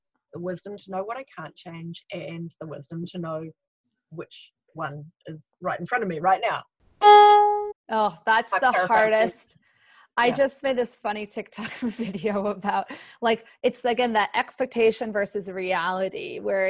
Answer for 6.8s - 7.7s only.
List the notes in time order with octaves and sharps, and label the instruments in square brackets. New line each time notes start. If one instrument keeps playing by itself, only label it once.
[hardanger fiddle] G#4